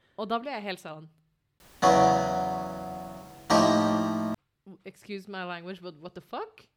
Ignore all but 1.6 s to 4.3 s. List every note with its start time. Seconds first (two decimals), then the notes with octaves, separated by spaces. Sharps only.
1.82 E2 C#3 F#3 B3
3.50 A2 F3 A#3 D#4 G4